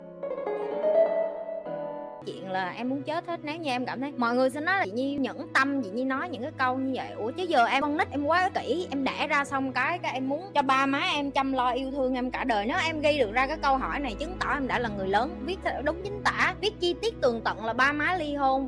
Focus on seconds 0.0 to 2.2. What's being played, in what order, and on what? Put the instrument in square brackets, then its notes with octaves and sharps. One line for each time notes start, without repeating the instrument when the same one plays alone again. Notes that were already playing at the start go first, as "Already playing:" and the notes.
Already playing: [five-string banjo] F3 G#3 C#4
C#5
C5
C#5
G#4
A#4
G3 A#3 D4 A4
D#5
E5
E5
E3 G#3 B3 D4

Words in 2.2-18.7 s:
chuyện là em muốn chết hết nếu như em cảm thấy mọi người sẽ nói là chị nhi nhẫn tâm, chị nhi nói những cái câu như vậy. Ủa chứ giờ em con nít em quá kỹ, em đẻ ra xong cái cái em muốn cho ba má em chăm lo yêu thương em cả đời. Nếu em ghi được ra cái câu hỏi này chứng tỏ em đã là người lớn, viết đúng chính tả, viết chi tiết tường tận là ba má ly hôn